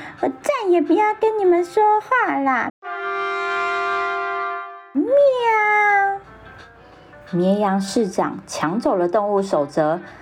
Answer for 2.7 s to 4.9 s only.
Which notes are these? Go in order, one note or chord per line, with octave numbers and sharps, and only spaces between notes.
F4 G4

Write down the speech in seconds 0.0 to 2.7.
我再也不要跟你们说话啦！